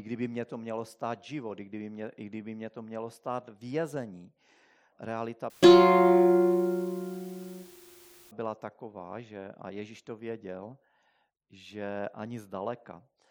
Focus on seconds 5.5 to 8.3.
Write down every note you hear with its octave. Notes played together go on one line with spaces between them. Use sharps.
F#3 F4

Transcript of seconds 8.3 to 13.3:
byla taková, že, a Ježíš to věděl, že ani zdaleka,